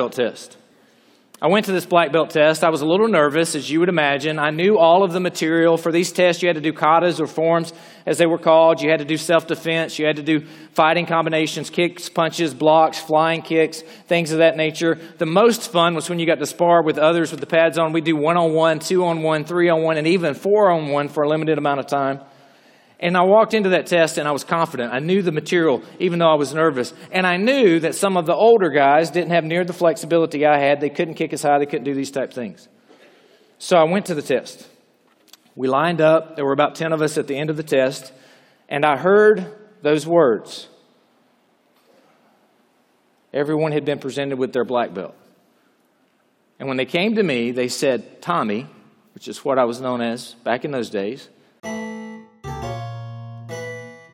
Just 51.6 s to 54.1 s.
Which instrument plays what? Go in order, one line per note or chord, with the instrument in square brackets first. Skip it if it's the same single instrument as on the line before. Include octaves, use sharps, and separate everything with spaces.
[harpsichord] E3 A3 B5
[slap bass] C#2 C#3 A#3 [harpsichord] G4 A4
[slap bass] A#2 [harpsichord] F4 C#5
[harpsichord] E3 B4 B5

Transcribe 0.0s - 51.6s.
belt test. I went to this black belt test. I was a little nervous, as you would imagine. I knew all of the material. For these tests, you had to do katas or forms, as they were called. You had to do self defense. You had to do fighting combinations, kicks, punches, blocks, flying kicks, things of that nature. The most fun was when you got to spar with others with the pads on. We'd do one on one, two on one, three on one, and even four on one for a limited amount of time. And I walked into that test and I was confident. I knew the material, even though I was nervous. And I knew that some of the older guys didn't have near the flexibility I had. They couldn't kick as high, they couldn't do these type things. So I went to the test. We lined up. There were about 10 of us at the end of the test. And I heard those words. Everyone had been presented with their black belt. And when they came to me, they said, Tommy, which is what I was known as back in those days,